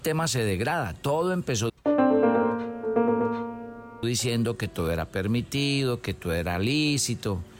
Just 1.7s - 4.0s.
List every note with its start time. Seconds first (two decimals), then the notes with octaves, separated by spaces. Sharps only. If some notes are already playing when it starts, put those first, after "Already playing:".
1.86 D4
1.98 C4
2.10 A3
2.23 A#3
2.35 A#3
2.83 A3
2.96 A#3
3.08 A#3
3.21 A#3